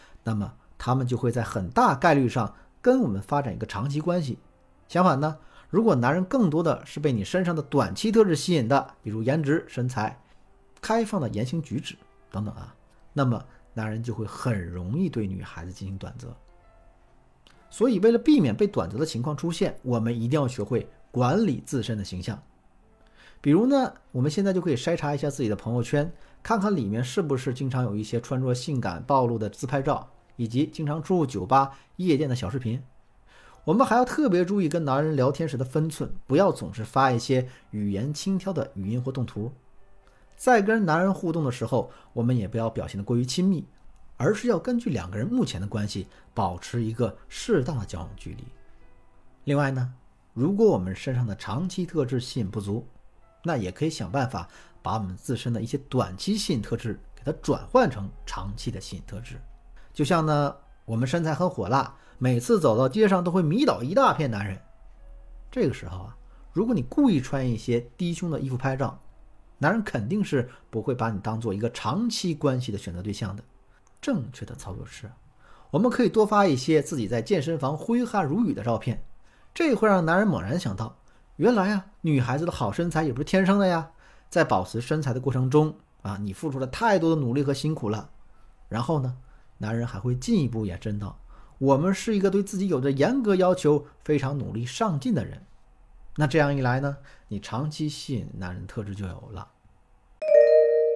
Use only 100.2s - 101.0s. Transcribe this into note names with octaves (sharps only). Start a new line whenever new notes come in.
D#5
D5
A#4
D#5
A#4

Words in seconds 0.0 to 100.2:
那么他们就会在很大概率上跟我们发展一个长期关系。相反呢，如果男人更多的是被你身上的短期特质吸引的，比如颜值、身材、开放的言行举止等等啊，那么男人就会很容易对女孩子进行短择。所以，为了避免被短择的情况出现，我们一定要学会管理自身的形象。比如呢，我们现在就可以筛查一下自己的朋友圈，看看里面是不是经常有一些穿着性感暴露的自拍照，以及经常出入酒吧、夜店的小视频。我们还要特别注意跟男人聊天时的分寸，不要总是发一些语言轻佻的语音或动图。在跟男人互动的时候，我们也不要表现得过于亲密，而是要根据两个人目前的关系，保持一个适当的交往距离。另外呢，如果我们身上的长期特质吸引不足，那也可以想办法把我们自身的一些短期吸引特质给它转换成长期的吸引特质。就像呢，我们身材很火辣，每次走到街上都会迷倒一大片男人。这个时候啊，如果你故意穿一些低胸的衣服拍照，男人肯定是不会把你当做一个长期关系的选择对象的。正确的操作是，我们可以多发一些自己在健身房挥汗如雨的照片，这会让男人猛然想到。原来啊，女孩子的好身材也不是天生的呀，在保持身材的过程中啊，你付出了太多的努力和辛苦了。然后呢，男人还会进一步延伸到，我们是一个对自己有着严格要求、非常努力上进的人。那这样一来呢，你长期吸引男人特质就有了。